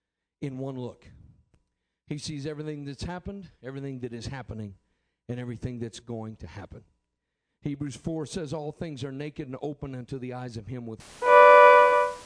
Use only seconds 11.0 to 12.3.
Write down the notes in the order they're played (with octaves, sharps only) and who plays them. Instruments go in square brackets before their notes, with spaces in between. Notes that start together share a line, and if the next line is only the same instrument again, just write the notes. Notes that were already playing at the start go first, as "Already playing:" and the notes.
[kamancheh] B4 D5